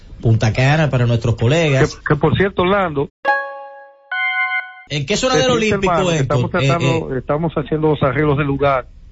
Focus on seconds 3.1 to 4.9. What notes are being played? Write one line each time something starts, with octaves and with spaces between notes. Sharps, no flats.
C#5 G#5
F#5 C6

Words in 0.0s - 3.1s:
Punta Cana, para nuestros colegas. Que, que por cierto, Orlando.